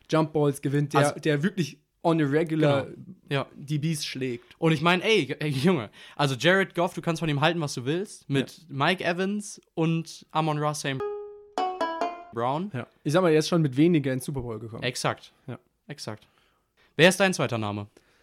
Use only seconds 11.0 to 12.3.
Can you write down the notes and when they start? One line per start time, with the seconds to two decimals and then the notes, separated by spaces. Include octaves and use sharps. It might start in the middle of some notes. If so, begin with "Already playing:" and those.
Already playing: G#4
11.58 F#4
11.81 E4
12.01 F4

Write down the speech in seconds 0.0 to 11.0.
Jump Balls gewinnt, der, Also- der wirklich on a regular Ja. DBs schlägt. Und ich meine, ey, ey, Junge, also Jared Goff, du kannst von ihm halten, was du willst, mit Mike Evans und Amon Ross St.